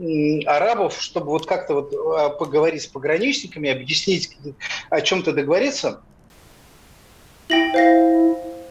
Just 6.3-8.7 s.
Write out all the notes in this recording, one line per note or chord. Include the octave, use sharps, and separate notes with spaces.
E4 G5 A#6 F#7
C5 F5 A#6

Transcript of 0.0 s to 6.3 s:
арабов, чтобы вот как-то вот а, поговорить с пограничниками, объяснить, о чем-то договориться–